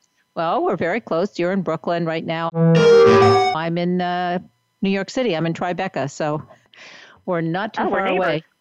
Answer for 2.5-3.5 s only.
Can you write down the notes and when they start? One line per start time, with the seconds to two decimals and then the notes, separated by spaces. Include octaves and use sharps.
2.54 E3
2.76 G#3 A#4
2.91 G4
3.06 A2
3.22 F#5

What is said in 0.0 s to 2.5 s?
Well, we're very close. You're in Brooklyn right now.